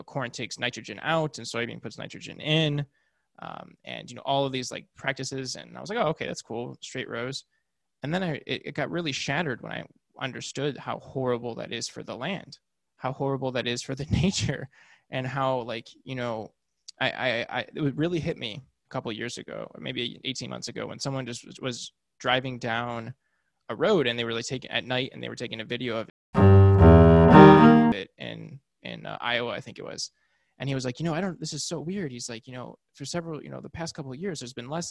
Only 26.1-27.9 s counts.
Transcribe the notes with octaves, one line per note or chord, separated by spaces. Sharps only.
G2
E2
D#3 G3
A#3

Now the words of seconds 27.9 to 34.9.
it. In in uh, Iowa, I think it was. And he was like, you know, I don't, this is so weird. He's like, you know, for several, you know, the past couple of years, there's been less